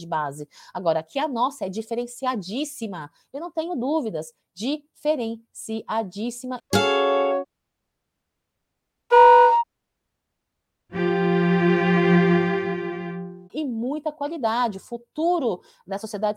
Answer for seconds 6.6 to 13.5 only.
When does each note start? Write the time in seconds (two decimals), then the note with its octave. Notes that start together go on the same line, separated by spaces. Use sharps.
6.73 C#4 F#4 G#4 A4 C#5 F5
9.12 B4 A#5
10.93 F3 F4 G4